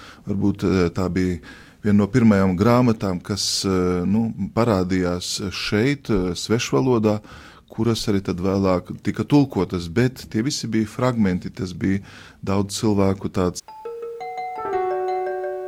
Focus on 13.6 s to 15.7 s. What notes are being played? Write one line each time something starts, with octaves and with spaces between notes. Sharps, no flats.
A5
A#4
A#4
F#5
F#5
A4 A5
G4
F#4 F#5
D5
F#5
D5
D5